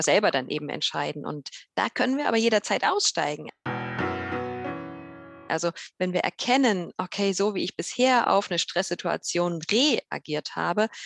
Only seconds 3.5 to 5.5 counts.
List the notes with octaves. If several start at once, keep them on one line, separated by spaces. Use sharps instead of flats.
E1 E2 B2
F#2 F#3 B3 E4
B2 F#3 B3
E3 C#4